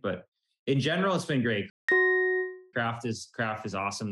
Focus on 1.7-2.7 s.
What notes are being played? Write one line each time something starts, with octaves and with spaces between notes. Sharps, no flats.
F#4 A#6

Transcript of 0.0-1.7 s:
But in general, it's been great.